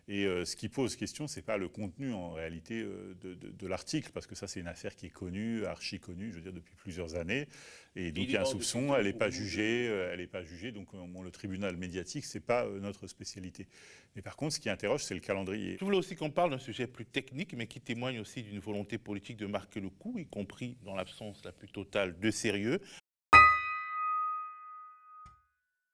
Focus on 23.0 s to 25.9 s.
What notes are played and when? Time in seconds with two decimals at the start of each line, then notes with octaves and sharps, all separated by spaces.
23.33 D#6 B6 D#7